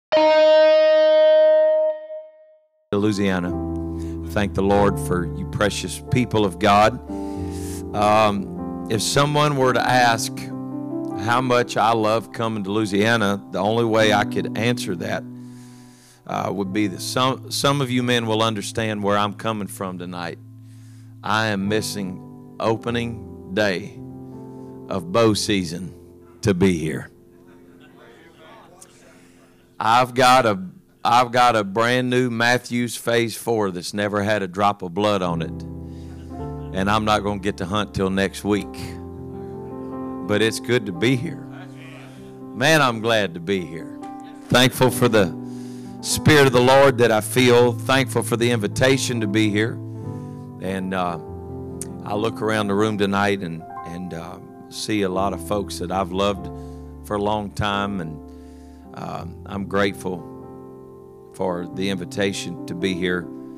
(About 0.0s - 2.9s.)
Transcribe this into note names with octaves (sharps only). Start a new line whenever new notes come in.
D#5 A#5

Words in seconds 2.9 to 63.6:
of Louisiana. Thank the Lord for you precious people of God. Um, if someone were to ask how much I love coming to Louisiana, the only way I could answer that uh, would be that some, some of you men will understand where I'm coming from tonight. I am missing opening day of bow season to be here. I've got a I've got a brand new Mathews Phase 4 that's never had a drop of blood on it. And I'm not going to get to hunt till next week. But it's good to be here. Man, I'm glad to be here. Thankful for the Spirit of the Lord that I feel. Thankful for the invitation to be here. And uh, I look around the room tonight and, and uh, see a lot of folks that I've loved for a long time. And uh, I'm grateful for the invitation to be here.